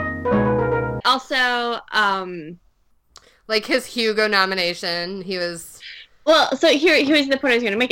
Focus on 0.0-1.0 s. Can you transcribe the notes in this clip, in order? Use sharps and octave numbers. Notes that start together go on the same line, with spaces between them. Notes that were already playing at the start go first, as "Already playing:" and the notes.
Already playing: F2 D#3 A#3 D#5
B4
C#2 B2 G#3 D#4 C#5
B4
A#4
A#4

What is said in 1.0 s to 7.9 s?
Also, um, Like his Hugo nomination, he was well, so here here's the point I was going to make.